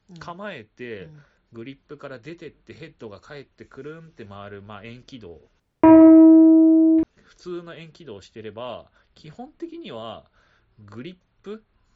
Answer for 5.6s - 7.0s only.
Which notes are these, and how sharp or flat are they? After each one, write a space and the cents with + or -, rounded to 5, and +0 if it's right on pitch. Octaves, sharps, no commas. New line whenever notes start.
E4 -45